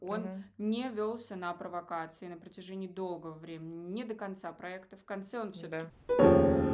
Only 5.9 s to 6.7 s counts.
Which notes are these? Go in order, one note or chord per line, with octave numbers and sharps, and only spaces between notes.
B4
F1 D#2 C#3 F3 C#5